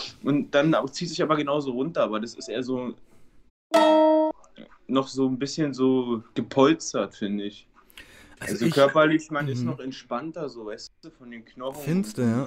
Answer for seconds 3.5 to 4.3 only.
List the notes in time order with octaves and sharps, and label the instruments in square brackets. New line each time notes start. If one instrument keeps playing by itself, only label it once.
[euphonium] D#4 [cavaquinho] E5 A#5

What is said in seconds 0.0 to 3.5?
und dann zieht sich aber genauso runter, aber das ist eher so